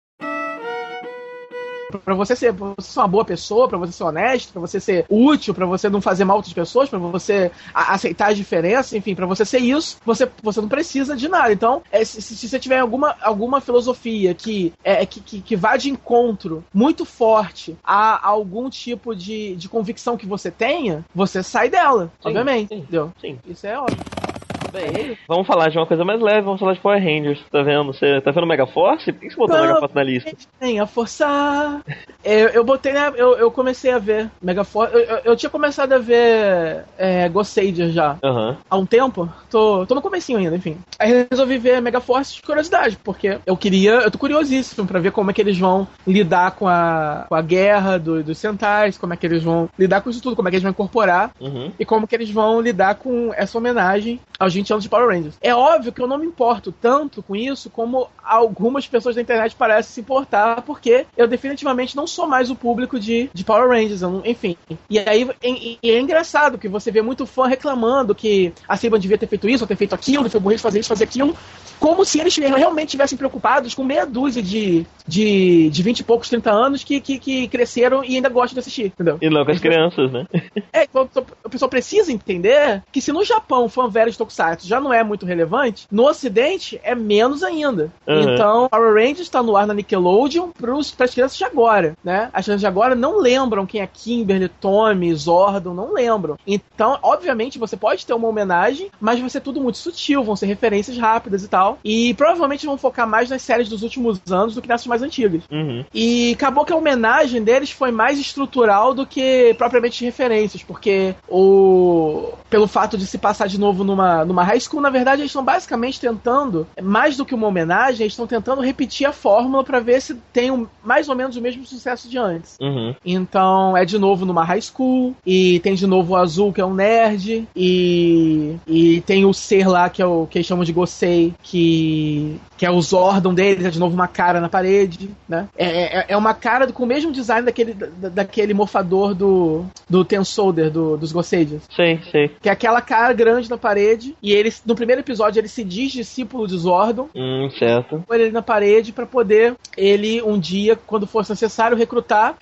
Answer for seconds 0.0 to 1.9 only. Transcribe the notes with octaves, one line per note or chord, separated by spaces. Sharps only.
D4 E5
A#4 F#5
B4
B4